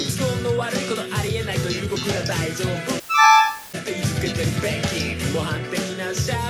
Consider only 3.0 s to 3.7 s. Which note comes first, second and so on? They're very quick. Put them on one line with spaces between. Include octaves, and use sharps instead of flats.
E6 D6 A5 G#5